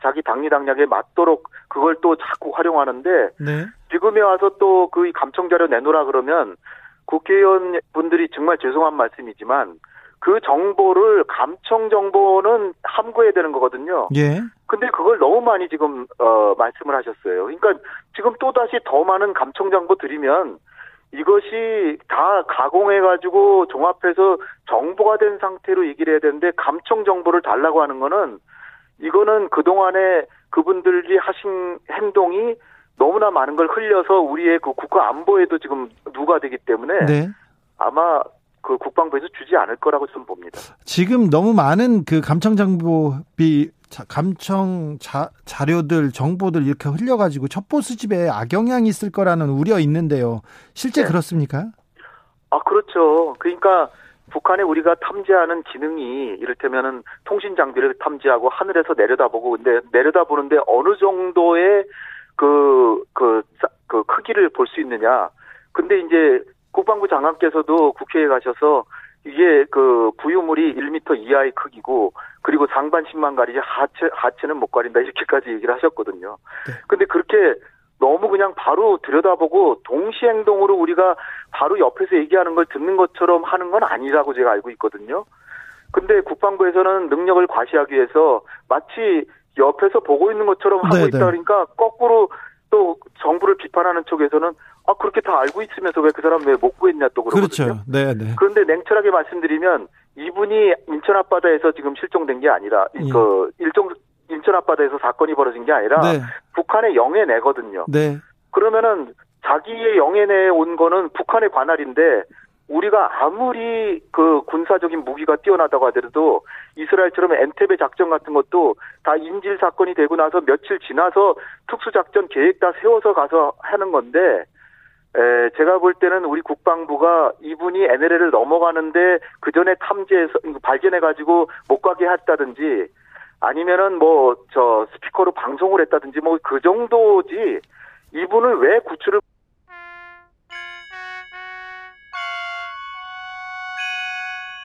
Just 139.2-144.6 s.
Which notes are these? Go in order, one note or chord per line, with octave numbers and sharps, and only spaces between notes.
F4
F4 G#6 C#7 F#7
F#4
F#4
F5 C#6 F#6 C#7 F#7
F#5
G#6 D#7 F#7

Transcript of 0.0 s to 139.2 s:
자기 당리당략에 맞도록 그걸 또 자꾸 활용하는데 네. 지금에 와서 또그 감청 자료 내놓으라 그러면 국회의원 분들이 정말 죄송한 말씀이지만 그 정보를 감청 정보는 함구해야 되는 거거든요. 예. 근데 그걸 너무 많이 지금 어 말씀을 하셨어요. 그러니까 지금 또 다시 더 많은 감청 정보 드리면 이것이 다 가공해 가지고 종합해서 정보가 된 상태로 얘기를 해야 되는데 감청 정보를 달라고 하는 거는 이거는 그동안에 그분들이 하신 행동이 너무나 많은 걸 흘려서 우리의 그 국가 안보에도 지금 누가 되기 때문에 네. 아마 그 국방부에서 주지 않을 거라고 저는 봅니다. 지금 너무 많은 그 감청 정보비 감청 자, 자료들 정보들 이렇게 흘려가지고 첩보 수집에 악영향이 있을 거라는 우려 있는데요. 실제 네. 그렇습니까? 아 그렇죠. 그러니까 북한에 우리가 탐지하는 기능이 이를테면은 통신 장비를 탐지하고 하늘에서 내려다보고 근데 내려다보는데 어느 정도의 그, 그, 그 크기를 볼수 있느냐. 근데 이제 국방부 장관께서도 국회에 가셔서 이게 그 부유물이 1m 이하의 크기고 그리고 상반신만 가리지 하체 하체는 못 가린다 이렇게까지 얘기를 하셨거든요. 네. 근데 그렇게 너무 그냥 바로 들여다보고 동시 행동으로 우리가 바로 옆에서 얘기하는 걸 듣는 것처럼 하는 건 아니라고 제가 알고 있거든요. 근데 국방부에서는 능력을 과시하기 위해서 마치 옆에서 보고 있는 것처럼 하고 네네. 있다 네. 그러니까 거꾸로 또 정부를 비판하는 쪽에서는 아 그렇게 다 알고 있으면서 왜그 사람 왜못 구했냐 또 그러거든요. 그렇죠. 네, 네. 그런데 냉철하게 말씀드리면 이분이 인천 앞바다에서 지금 실종된 게 아니라 예. 그 일종 인천 앞바다에서 사건이 벌어진 게 아니라 네. 북한의 영해 내거든요. 네. 그러면은 자기의 영해 내에 온 거는 북한의 관할인데 우리가 아무리 그 군사적인 무기가 뛰어나다고 하더라도 이스라엘처럼 엔테베 작전 같은 것도 다 인질 사건이 되고 나서 며칠 지나서 특수작전 계획 다 세워서 가서 하는 건데 에, 제가 볼 때는 우리 국방부가 이분이 NLL을 넘어가는데 그 전에 탐지해서 발견해가지고 못 가게 했다든지 아니면은 뭐저 스피커로 방송을 했다든지 뭐그 정도지 이분을 왜 구출을